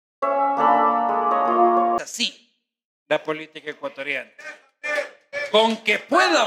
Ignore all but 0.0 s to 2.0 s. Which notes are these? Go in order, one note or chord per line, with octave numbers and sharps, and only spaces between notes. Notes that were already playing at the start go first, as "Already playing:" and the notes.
C#4 C#5 E5
A#3 D4 A4 B5
G#3
C#5 D#5
A#3 F4
C#5